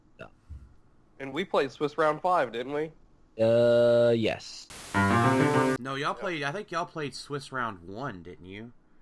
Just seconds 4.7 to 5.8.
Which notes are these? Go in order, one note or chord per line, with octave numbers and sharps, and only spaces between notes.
G2
A#2
C3
D3
C3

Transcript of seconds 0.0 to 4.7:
So, And we played Swiss Round Five, didn't we? uh, yes.